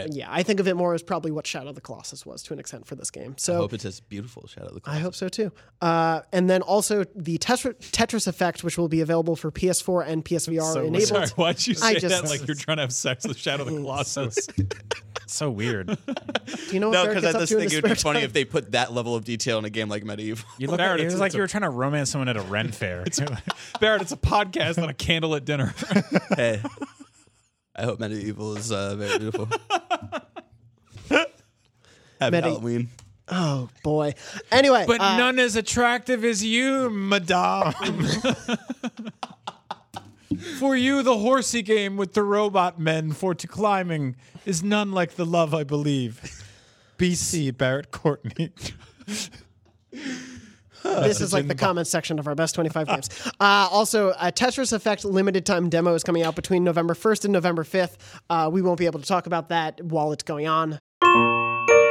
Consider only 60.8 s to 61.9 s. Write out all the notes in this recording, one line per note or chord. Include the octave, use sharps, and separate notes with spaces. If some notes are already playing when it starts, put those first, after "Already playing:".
F4 C#6 E7
A#2
A#4 D5 D7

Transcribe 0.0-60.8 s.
And yeah, I think of it more as probably what Shadow of the Colossus was to an extent for this game. So I hope it's as beautiful, Shadow of the Colossus. I hope so too. Uh, and then also the Tetris, Tetris Effect, which will be available for PS4 and PSVR So enabled. Sorry, why'd you I say just- that like you're trying to have sex with Shadow of the Colossus? so weird. Do you know what No, because I just think it would be funny time? if they put that level of detail in a game like MediEvil. You look Barrett, like, it it's- was like it's you a- were trying to romance someone at a Ren fair. Barrett, it's a podcast, not a candlelit dinner. hey, I hope MediEvil is uh, very beautiful. Happy Medi- Halloween. Oh boy. Anyway, but uh, none as attractive as you, madame. for you, the horsey game with the robot men for to climbing is none like the love I believe. BC Barrett Courtney. this is like the comments section of our best 25 games. Uh, also, a Tetris Effect limited time demo is coming out between November 1st and November 5th. Uh, we won't be able to talk about that while it's going on.